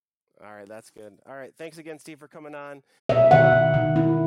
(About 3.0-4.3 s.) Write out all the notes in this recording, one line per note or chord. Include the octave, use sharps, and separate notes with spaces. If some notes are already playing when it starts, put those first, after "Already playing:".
B2 E5
D#3 F#5
D#3
D#3
E4